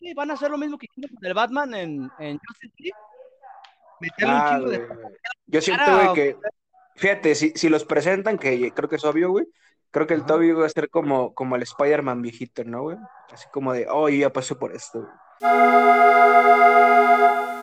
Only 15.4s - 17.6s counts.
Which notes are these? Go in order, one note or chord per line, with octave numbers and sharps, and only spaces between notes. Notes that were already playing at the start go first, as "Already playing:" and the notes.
B3 G#4 F5